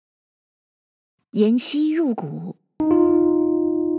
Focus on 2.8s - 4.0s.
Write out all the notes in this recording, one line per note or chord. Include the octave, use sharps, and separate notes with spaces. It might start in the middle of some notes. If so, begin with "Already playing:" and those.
Already playing: D#4
F4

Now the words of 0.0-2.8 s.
沿溪入谷，